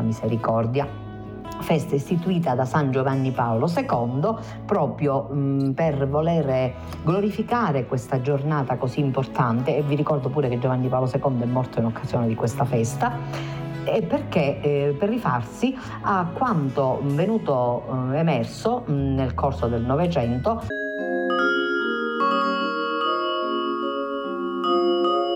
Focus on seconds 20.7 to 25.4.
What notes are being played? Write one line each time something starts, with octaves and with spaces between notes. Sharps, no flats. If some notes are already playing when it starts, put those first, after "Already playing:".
Already playing: C#4 G#4 D#5 G#6
G3 C4 F4 C5 F5
D#6
C#4 F4 G#4 F6
A#3 D#4 G4 A#4
G3 A#3 C#4 G4 C#5 C#6
D#6
C#6
D#4 A#4 C#5
F4 C5 D#5 D#6
A#3 C#4 F4 G#4
C#4 G#4 C#5
G3 C4 F4
G#3 C#4 F4 C5 F5 D#6
F4 G#4 C#5 F5 D#6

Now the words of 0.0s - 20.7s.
Misericordia festa istituita da San Giovanni Paolo II proprio mh, per voler glorificare questa giornata così importante e vi ricordo pure che Giovanni Paolo II è morto in occasione di questa festa e perché eh, per rifarsi a quanto venuto eh, emerso mh, nel corso del Novecento